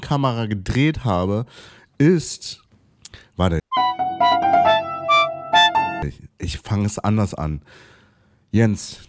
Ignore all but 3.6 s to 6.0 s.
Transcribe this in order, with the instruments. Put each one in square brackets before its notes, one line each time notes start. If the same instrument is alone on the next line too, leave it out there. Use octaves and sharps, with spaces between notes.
[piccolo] C6
[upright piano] F#5 [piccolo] B5
[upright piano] F#5
[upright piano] F5 [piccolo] B5
[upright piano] F5
G5
F5
[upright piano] E5 [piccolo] A5
[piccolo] D6
[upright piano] F5 [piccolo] A5
[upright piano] A5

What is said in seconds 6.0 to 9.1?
ich, ich fange es anders an. Jens,